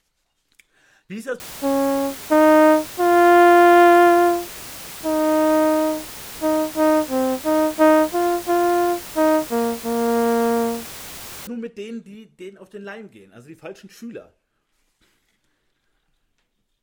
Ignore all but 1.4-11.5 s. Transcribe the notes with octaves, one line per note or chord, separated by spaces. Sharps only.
C#4
D#4
F4
D#4
D#4
D#4
C4
D#4
D#4
F4
F4
D#4
A#3
A#3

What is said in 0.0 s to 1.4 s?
Wie ist das